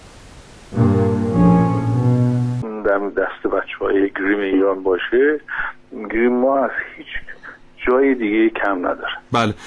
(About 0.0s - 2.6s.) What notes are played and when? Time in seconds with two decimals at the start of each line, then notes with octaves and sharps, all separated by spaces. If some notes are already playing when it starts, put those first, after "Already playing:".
0.73 G2 A#2 A#3
1.31 A#1 A2 F3 C#4
1.90 B2